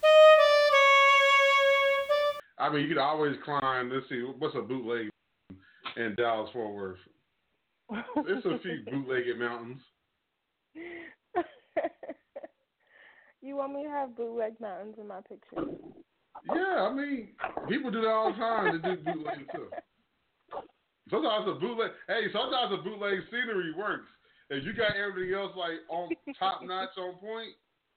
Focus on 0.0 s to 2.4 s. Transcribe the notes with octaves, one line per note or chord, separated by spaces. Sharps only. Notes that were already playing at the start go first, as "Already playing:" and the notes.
D#5
D5
C#5
D5